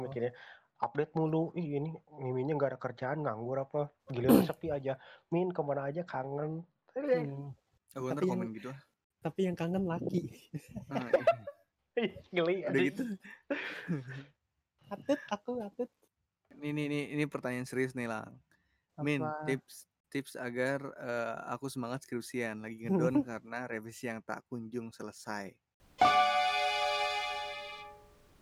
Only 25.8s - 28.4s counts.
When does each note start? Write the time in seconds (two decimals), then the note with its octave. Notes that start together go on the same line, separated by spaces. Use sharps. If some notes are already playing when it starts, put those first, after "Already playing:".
26.01 G#4 D5 F#5 D6